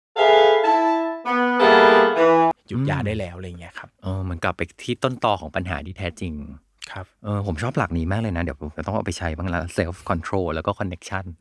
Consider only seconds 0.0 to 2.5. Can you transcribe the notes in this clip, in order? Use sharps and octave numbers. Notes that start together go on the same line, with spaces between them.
G#4 A4 B4 E5 F5
E4 A5
B3
G3 A#3 B3 E4 G#4 A4
E3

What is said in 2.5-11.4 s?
หยุดยาได้แล้วอะไรอย่างเงี้ยครับเออเหมือนกลับไปที่ต้นตอของปัญหาที่แท้จริง ครับเออผมชอบหลักนี้มากเลยนะ เดี๋ยวผมจะต้องเอาไปใช้บ้างละ self control แล้วก็ connection